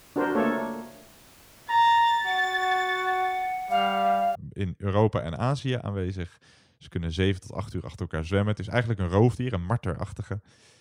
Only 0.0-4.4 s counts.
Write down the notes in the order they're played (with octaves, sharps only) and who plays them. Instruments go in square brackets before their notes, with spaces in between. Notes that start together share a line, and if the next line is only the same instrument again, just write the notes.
[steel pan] D4 F#4 A#4 C5
A3 A#3 D4 A4 C#5
[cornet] A#5 [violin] A6
[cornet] F#4 [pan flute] F#5
[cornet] G3 [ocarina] F5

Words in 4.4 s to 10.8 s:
in Europa en Azië aanwezig. Ze kunnen 7 tot 8 uur achter elkaar zwemmen. Het is eigenlijk een roofdier, een marterachtige.